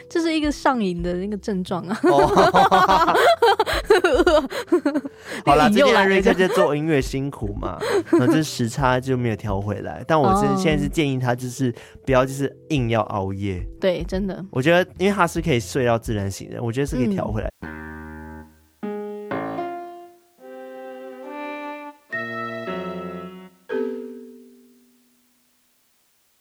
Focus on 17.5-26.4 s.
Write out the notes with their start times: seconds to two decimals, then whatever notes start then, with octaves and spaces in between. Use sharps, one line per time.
17.62 D#2
18.83 G#3
19.31 A1
19.58 F4
20.40 C4 G4
21.27 D4
22.13 A#2 E5 A#6
22.67 F2 F#3
23.69 B3 C4 G4 A4 B4